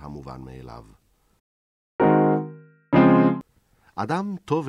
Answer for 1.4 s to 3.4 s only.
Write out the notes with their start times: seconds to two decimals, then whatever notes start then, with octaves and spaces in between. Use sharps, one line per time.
2.00 D#3 G#3 C4 F#4 A#4
2.93 C#3 F3 G#3 C4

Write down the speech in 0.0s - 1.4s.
המובן מאליו.